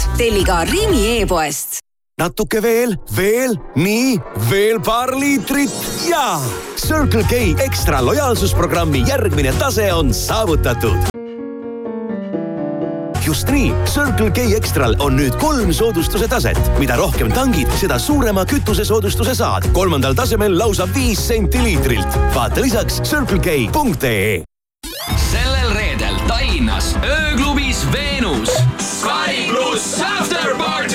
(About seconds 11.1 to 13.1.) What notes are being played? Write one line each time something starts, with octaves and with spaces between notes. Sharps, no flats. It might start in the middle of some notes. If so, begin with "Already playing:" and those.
A#3
C#4
A#3
A3
G3
E3
D3
E3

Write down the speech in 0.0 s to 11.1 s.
telli ka Rimi e-poest natuke veel, veel, nii, veel paar liitrit ja Circle K ekstra lojaalsusprogrammi järgmine tase on saavutatud.